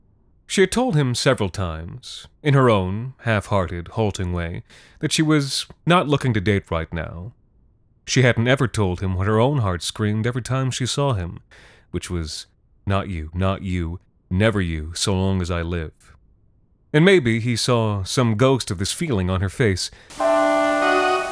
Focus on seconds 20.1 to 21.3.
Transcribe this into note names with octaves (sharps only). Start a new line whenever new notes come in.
D4 E5 G5 C6
F#4 D#5